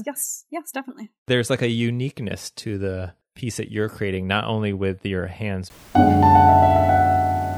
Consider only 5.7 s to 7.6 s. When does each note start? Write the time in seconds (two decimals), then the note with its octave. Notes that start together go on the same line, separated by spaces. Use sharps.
5.95 F#2 D3 G#3 C#4 F#5
6.23 A5
6.35 F#5
6.49 E5
6.62 E5
6.76 E5
6.89 F#5